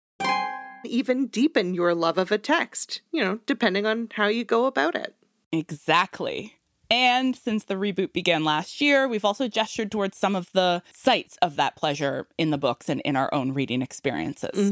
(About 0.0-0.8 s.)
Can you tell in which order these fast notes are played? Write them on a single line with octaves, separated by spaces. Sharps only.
G5 C6 G#5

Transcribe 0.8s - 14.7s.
even deepen your love of a text, you know, depending on how you go about it. Exactly. And since the reboot began last year, we've also gestured towards some of the sites of that pleasure in the books and in our own reading experiences.